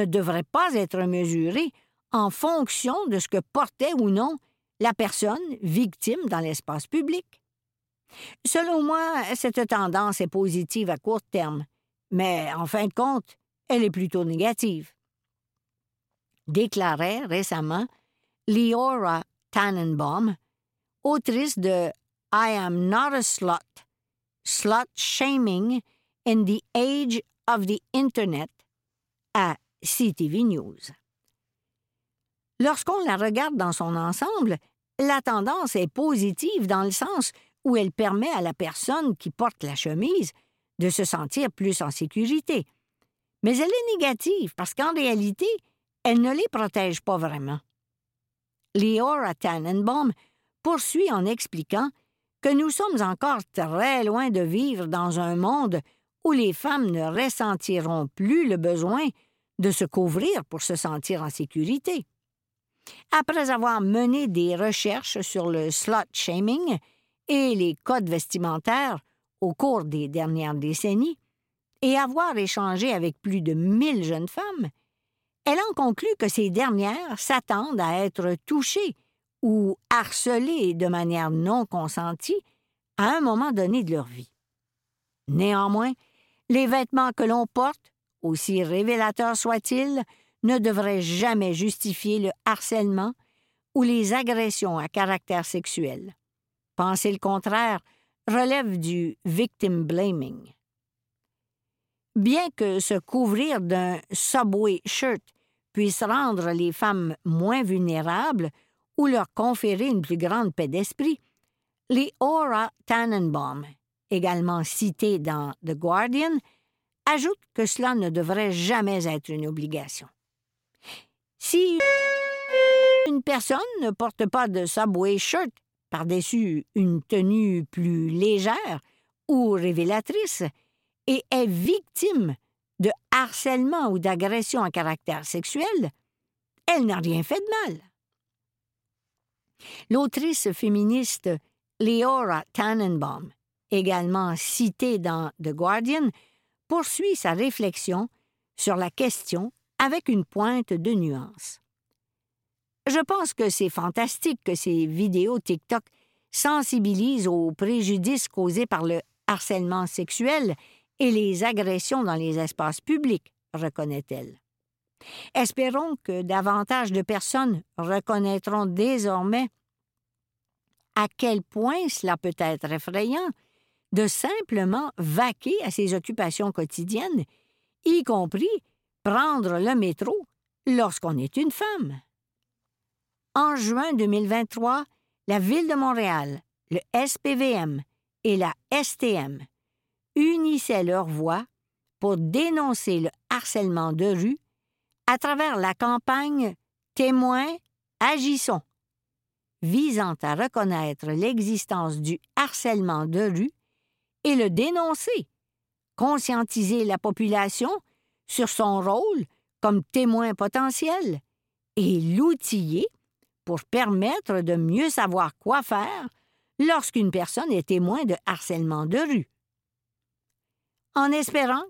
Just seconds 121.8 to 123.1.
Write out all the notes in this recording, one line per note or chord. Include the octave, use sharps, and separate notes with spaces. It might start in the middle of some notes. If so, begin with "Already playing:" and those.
Already playing: C#5
C5